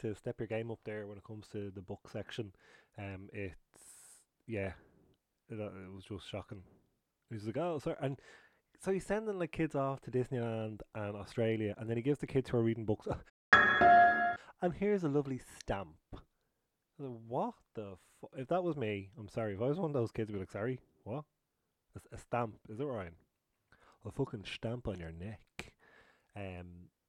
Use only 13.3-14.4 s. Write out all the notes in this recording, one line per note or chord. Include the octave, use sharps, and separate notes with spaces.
G#6
F5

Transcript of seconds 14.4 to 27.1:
and here's a lovely stamp. Like, what the fu- If that was me, I'm sorry. If I was one of those kids, I'd be like, sorry, what? A, a stamp, is it Ryan? A fucking stamp on your neck. Um,